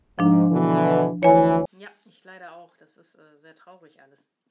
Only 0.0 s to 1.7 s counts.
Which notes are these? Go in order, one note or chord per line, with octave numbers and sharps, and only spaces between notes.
G#2 F3 D4
B2 D3 E3
D2 E3 C#5 G#5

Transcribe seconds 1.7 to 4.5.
Ja, ich leider auch. Das ist äh, sehr traurig alles.